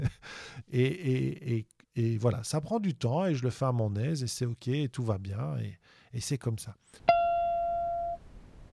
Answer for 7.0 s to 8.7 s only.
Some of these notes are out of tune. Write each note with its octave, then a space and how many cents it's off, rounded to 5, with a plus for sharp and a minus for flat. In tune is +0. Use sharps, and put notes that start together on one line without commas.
F5 -30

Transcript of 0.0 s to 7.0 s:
et, et, et voilà, ça prend du temps et je le fais à mon aise et c'est OK et tout va bien et, c'est comme ça.